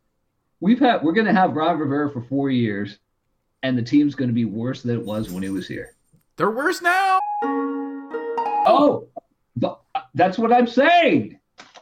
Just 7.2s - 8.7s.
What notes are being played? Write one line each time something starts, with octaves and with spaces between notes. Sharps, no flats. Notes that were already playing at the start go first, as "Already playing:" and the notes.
Already playing: G#5
C#4 A#4
D#4 A#4
A#5
G#5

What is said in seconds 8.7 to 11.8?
Oh, but that's what I'm saying.